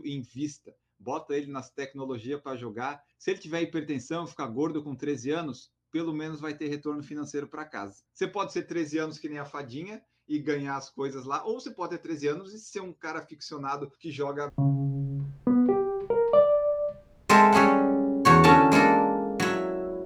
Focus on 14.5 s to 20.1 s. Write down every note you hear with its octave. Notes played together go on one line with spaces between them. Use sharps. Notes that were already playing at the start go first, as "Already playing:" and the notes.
C#3
B3
G4
A#4
D5
G#3 C4 A4 A#4 C5 E5
G3 C#4 G#4 E5 F#5
E2 F#4 C#5
D3 C#4 E4 A#4 A5
G#3 A#3 D4 A4 A#4
F#3 E4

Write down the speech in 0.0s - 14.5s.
invista. Bota ele nas tecnologias para jogar. Se ele tiver hipertensão, ficar gordo com 13 anos, pelo menos vai ter retorno financeiro para casa. Você pode ser 13 anos que nem a fadinha e ganhar as coisas lá, ou você pode ter 13 anos e ser um cara ficcionado que joga